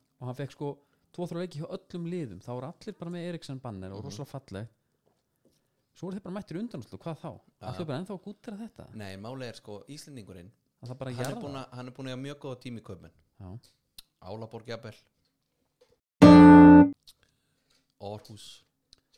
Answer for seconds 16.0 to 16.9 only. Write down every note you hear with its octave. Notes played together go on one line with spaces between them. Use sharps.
F2 D4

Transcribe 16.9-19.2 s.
Orhus